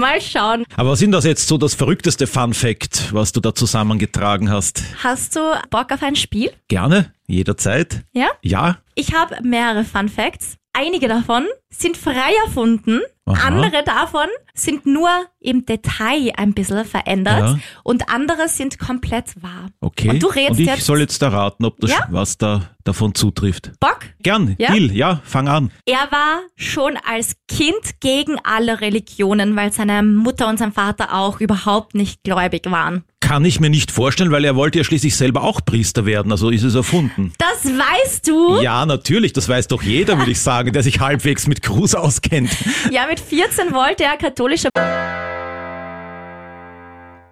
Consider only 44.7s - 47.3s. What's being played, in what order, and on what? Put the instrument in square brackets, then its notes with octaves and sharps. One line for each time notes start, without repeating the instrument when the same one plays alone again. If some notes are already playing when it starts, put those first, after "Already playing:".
[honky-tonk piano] F2 C5 E5 F#6 G#6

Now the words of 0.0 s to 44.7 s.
Mal schauen. Aber was sind das jetzt so das verrückteste Fun Fact, was du da zusammengetragen hast? Hast du Bock auf ein Spiel? Gerne, jederzeit. Ja? Ja, Ich habe mehrere Fun Facts. Einige davon sind frei erfunden, Aha. andere davon sind nur im Detail ein bisschen verändert Ja. und andere sind komplett wahr. okay. Und du redest Und ich jetzt soll jetzt erraten, ob das Ja? was da davon zutrifft. Bock. Gern, Ja? Deal, ja, fang an. Er war schon als Kind gegen alle Religionen, weil seine Mutter und sein Vater auch überhaupt nicht gläubig waren. Kann ich mir nicht vorstellen, weil er wollte ja schließlich selber auch Priester werden, also ist es erfunden. Das weißt du? Ja, natürlich, das weiß doch jeder, würde ich sagen, der sich halbwegs mit Gruß auskennt. Ja, mit 14 wollte er katholischer